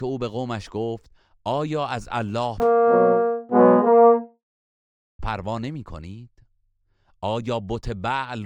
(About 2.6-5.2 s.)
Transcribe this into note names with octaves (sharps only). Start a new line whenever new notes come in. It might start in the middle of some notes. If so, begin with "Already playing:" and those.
Already playing: A#3
B2 F#3
B2 F#3 G#3 B3
A#3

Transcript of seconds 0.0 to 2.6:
او به قومش گفت آیا از الله